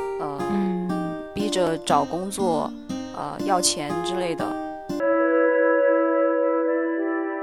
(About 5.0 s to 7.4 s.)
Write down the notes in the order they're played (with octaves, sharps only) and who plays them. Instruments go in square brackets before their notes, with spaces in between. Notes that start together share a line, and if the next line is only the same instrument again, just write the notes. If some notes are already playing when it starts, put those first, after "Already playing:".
Already playing: [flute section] E4 C#5
B4
E4
E4
B4
E4
E4 D5
G4
E4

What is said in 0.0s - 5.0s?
呃，逼着找工作，呃，要钱之类的。